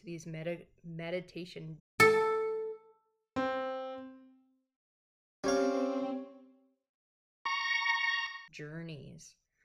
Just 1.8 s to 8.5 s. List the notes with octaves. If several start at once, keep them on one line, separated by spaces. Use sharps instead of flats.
A4
C4
G3 C4 C#4 C#5 F5
A#5 C#6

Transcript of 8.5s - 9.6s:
journeys